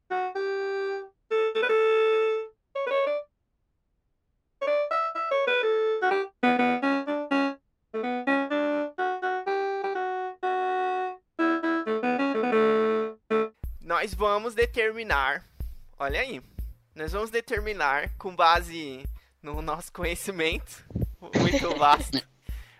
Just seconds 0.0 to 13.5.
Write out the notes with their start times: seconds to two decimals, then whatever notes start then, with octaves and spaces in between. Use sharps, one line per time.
0.11 F#4
0.36 G4
1.31 A4
1.55 A4
1.62 B4
1.69 A4
2.75 C#5
2.86 B4
2.91 C#5
3.07 D5
4.61 C#5
4.67 D5
4.91 E5
5.15 E5
5.31 C#5
5.47 B4
5.63 A4
6.02 F#4
6.11 G4
6.43 B3
6.59 B3
6.83 C#4
7.07 D4
7.31 C#4
7.94 A3
8.03 B3
8.27 C#4
8.51 D4
8.98 F#4
9.22 F#4
9.47 G4
9.83 G4
9.95 F#4
10.43 F#4
11.39 E4
11.63 E4
11.87 A3
12.03 B3
12.18 C#4
12.34 A3
12.43 B3
12.52 A3
13.31 A3